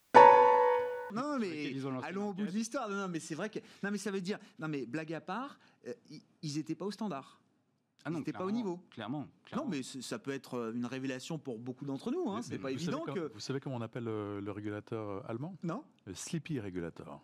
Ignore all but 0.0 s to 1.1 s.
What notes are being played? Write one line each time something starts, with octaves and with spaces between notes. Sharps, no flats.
B4 C#5 A5 A#5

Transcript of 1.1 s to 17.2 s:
Non, mais allons au bout de l'histoire. Non, mais c'est vrai que non, mais ça veut dire non, mais blague à part, ils n'étaient pas au standard. Ah non, pas au niveau. Clairement, Non, mais ça peut être euh, une révélation pour beaucoup d'entre nous. Hein. C'est pas évident que. Vous savez comment on appelle euh, le, régulateur euh, allemand? Non. Le sleepy régulateur.